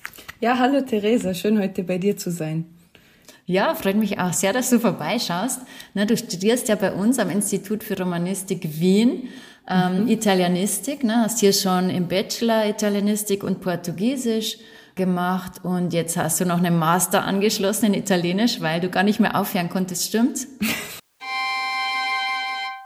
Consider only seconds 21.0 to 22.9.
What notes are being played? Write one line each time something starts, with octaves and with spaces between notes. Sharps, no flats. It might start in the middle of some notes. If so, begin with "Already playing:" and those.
G5 C6